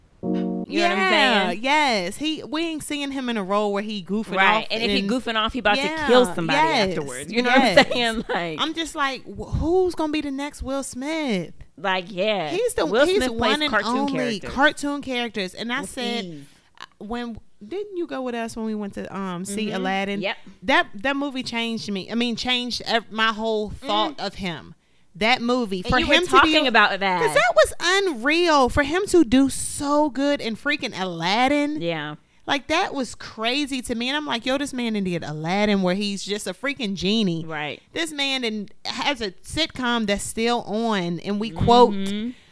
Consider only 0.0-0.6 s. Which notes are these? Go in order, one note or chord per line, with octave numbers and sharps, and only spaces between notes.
F#3 A#3 D#4